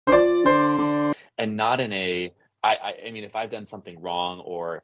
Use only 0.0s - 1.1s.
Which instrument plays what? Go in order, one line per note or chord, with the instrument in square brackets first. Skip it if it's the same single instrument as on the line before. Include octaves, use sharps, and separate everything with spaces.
[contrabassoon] D3 [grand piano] C5
[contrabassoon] F3 [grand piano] D5
[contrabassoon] D3 [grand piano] C5
[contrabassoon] D3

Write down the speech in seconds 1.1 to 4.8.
and not in a, I, I, I mean, if I've done something wrong or if